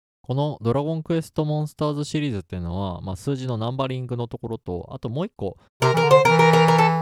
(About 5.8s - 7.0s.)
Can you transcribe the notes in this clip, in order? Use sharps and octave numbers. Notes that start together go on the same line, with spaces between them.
C3 A#4
E3 A#4
D3
C5
E3 A#4
A#4
A#4
A#4
A4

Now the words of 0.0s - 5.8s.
このドラゴンクエストモンスターズシリーズっていうのは、まあ、数字のナンバリングのところと、あともう一個、